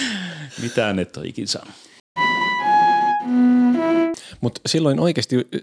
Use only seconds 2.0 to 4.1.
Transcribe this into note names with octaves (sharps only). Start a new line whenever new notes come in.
B5
G#5
B3
E4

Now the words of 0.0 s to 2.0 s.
Mitään et ole ikin sanonut.